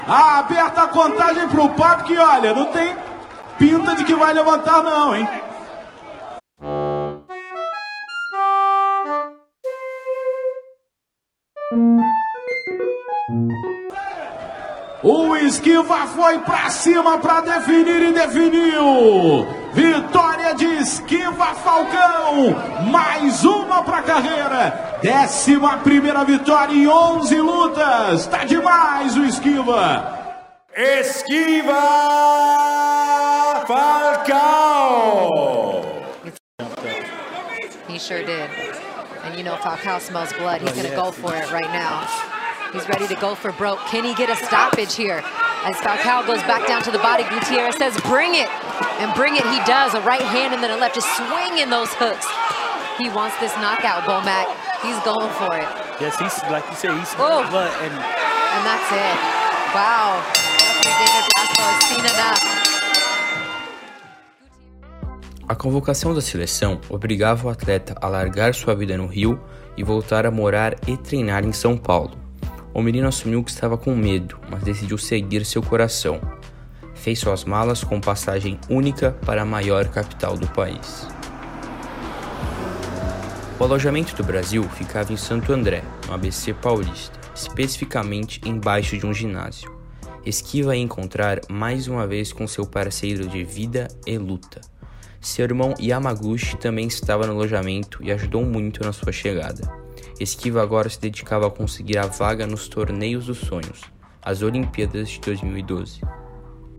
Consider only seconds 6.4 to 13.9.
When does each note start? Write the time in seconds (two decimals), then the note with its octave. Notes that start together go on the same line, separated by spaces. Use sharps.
6.60 D2
7.29 F#4
7.55 E5
7.73 G#5
8.08 F6
8.33 G4
9.04 D4
9.64 C5
11.56 D5
11.71 A#3
11.98 A5
12.34 B4
12.48 C7
12.67 F#4
12.80 B4
13.08 G#5
13.28 A#2
13.50 A#5
13.63 F#4